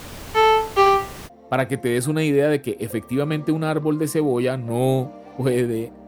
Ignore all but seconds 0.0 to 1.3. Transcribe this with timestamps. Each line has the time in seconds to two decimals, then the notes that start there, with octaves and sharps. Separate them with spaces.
0.35 A4
0.77 G4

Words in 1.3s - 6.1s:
para que te des una idea de que efectivamente un árbol de cebolla no puede